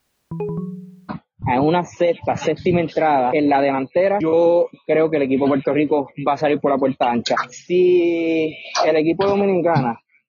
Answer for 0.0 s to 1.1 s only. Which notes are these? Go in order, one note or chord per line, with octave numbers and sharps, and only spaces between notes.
E3
G#4
E3
F#3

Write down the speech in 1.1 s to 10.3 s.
en una sexta, séptima entrada en la delantera, yo creo que el equipo de Puerto Rico va a salir por la puerta ancha. Si el equipo dominicana